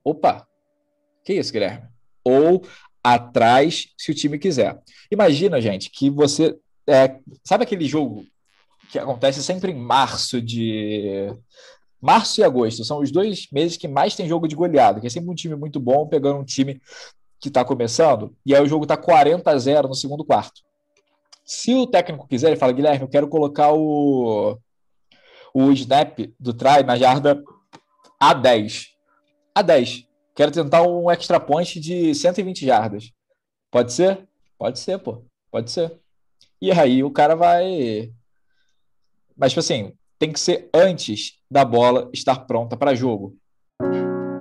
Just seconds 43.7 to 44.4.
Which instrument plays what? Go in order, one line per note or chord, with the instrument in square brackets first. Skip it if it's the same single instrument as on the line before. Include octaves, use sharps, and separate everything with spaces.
[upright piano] B2 F#3 C#4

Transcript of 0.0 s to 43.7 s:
Opa! Que isso, Guilherme? Ou atrás, se o time quiser. Imagina, gente, que você. É, sabe aquele jogo que acontece sempre em março de. Março e agosto são os dois meses que mais tem jogo de goleada, que é sempre um time muito bom pegando um time que está começando, e aí o jogo está 40 a 0 no segundo quarto. Se o técnico quiser, ele fala, Guilherme, eu quero colocar o, o snap do try na jarda A10. A10. Quero tentar um extra point de 120 jardas. Pode ser? Pode ser, pô. Pode ser. E aí o cara vai mas, tipo assim, tem que ser antes da bola estar pronta para jogo,